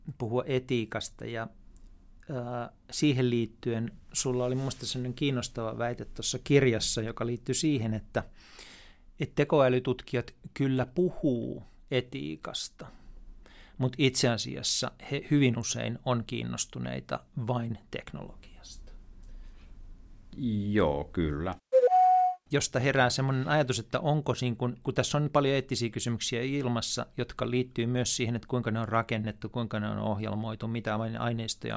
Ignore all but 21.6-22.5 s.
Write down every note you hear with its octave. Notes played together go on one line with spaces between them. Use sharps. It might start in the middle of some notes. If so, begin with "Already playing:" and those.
C5
B4
F#5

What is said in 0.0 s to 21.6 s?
puhua etiikasta. Ja ää, siihen liittyen sulla oli minusta sellainen kiinnostava väite tuossa kirjassa, joka liittyy siihen, että, että tekoälytutkijat kyllä puhuu etiikasta, mutta itse asiassa he hyvin usein on kiinnostuneita vain teknologiasta Joo, kyllä.